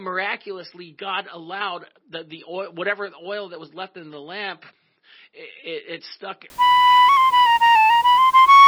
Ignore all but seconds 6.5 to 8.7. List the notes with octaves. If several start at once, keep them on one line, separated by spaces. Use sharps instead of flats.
B5
C#6
C6
B5
A#5
A#5
A5
A#5
B5
C6
C6
C#6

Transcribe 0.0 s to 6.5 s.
miraculously, God allowed the, the oil, whatever the oil that was left in the lamp, it, it stuck